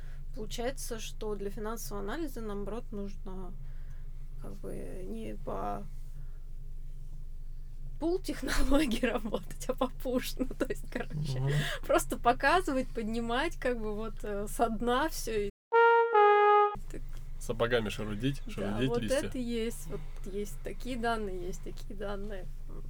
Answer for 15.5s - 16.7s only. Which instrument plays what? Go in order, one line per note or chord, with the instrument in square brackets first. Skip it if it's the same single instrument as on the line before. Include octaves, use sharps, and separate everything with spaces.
[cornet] A#4
G#4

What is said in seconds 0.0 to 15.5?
Получается, что для финансового анализа, наоборот, нужно как бы не по пул технологии работать, а по пуш. Ну, то есть, короче, Мгм. просто показывать, поднимать, как бы вот э, со дна все.